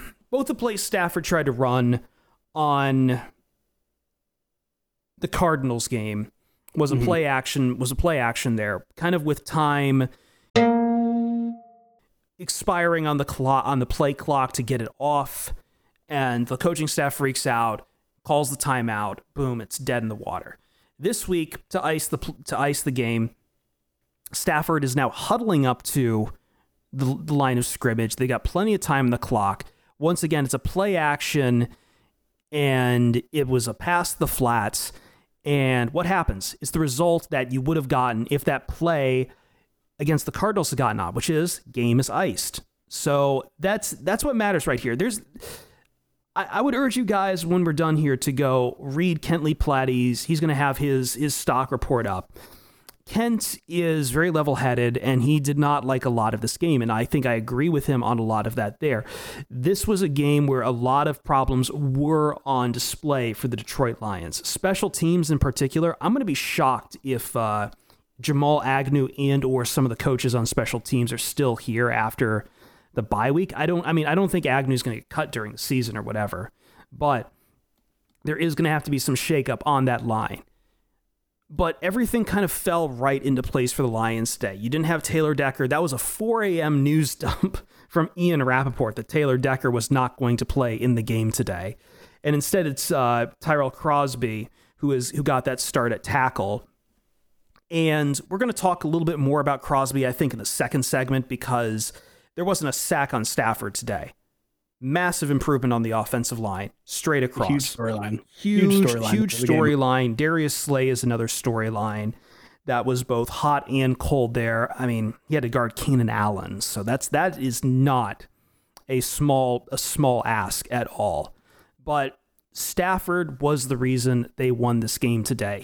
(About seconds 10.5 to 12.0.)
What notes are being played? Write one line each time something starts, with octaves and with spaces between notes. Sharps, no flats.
A#3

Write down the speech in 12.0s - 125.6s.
expiring on the clock on the play clock to get it off, and the coaching staff freaks out, calls the timeout, boom, it's dead in the water. This week to ice the to ice the game, Stafford is now huddling up to the, the line of scrimmage. They got plenty of time in the clock. Once again, it's a play action, and it was a pass the flats. And what happens is the result that you would have gotten if that play against the Cardinals had gotten on, which is game is iced. So that's that's what matters right here. There's I, I would urge you guys when we're done here to go read Kent Lee Platte's. He's going to have his his stock report up. Kent is very level headed and he did not like a lot of this game. And I think I agree with him on a lot of that there. This was a game where a lot of problems were on display for the Detroit Lions. Special teams in particular, I'm going to be shocked if uh, Jamal Agnew and or some of the coaches on special teams are still here after the bye week. I don't. I mean, I don't think Agnew's going to get cut during the season or whatever, but there is going to have to be some shakeup on that line. But everything kind of fell right into place for the Lions today. You didn't have Taylor Decker. That was a 4 a.m. news dump from Ian Rapoport that Taylor Decker was not going to play in the game today. And instead, it's uh, Tyrell Crosby who is who got that start at tackle. And we're going to talk a little bit more about Crosby, I think, in the second segment because there wasn't a sack on Stafford today. Massive improvement on the offensive line, straight across. Huge storyline. Huge storyline. Huge storyline. Darius Slay is another storyline that was both hot and cold there. I mean, he had to guard Keenan Allen, so that's that is not a small a small ask at all. But Stafford was the reason they won this game today.